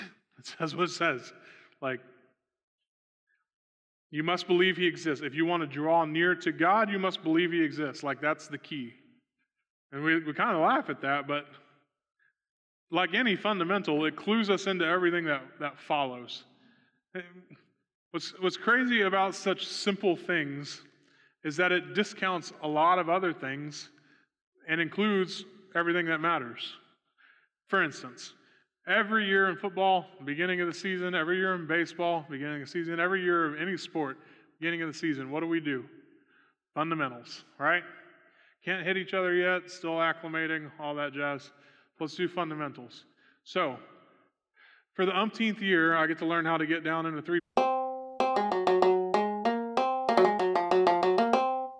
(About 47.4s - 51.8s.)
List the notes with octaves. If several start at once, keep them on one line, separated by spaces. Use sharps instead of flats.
C4
C4
G#3
F#3
F#3
F#3
G#3
A#3
C4
A#3
F#3
G#3
F#3
F3
F#3
F3
F#3
A#3
C4